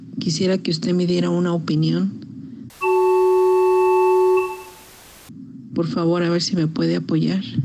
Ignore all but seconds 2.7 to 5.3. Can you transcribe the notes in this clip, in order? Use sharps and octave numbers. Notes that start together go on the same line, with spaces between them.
F#4 A5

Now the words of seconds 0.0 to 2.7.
quisiera que usted me diera una opinión.